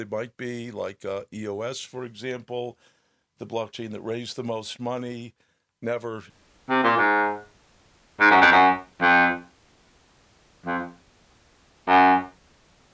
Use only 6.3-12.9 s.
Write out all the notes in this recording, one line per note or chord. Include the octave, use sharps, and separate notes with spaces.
C3
A#2
G#2
G#2
F#2
F2
F#2
F2
F2
F#2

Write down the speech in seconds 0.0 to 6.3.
might be, like uh, EOS, for example, the blockchain that raised the most money, never